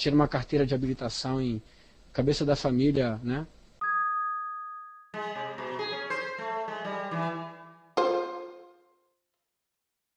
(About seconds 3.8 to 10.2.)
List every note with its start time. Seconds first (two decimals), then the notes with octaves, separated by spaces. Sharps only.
3.81 D#6 G#6
5.14 G#3
5.35 C3
5.58 B2
5.79 G#4
5.92 C#4
6.10 C5
6.38 A3
6.68 G#3
6.85 G3
7.11 E3
7.97 F4 C5